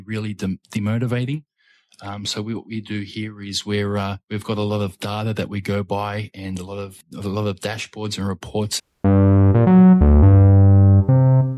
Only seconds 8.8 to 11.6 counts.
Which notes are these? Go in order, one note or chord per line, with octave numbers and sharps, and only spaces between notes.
G2
A#2
F#3
D2
G2
C3